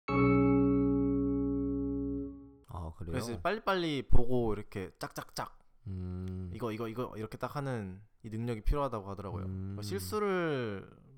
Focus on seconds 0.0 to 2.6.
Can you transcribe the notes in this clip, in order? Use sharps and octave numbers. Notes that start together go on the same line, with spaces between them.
B1 C#4 G#4 C#6 E6 C#7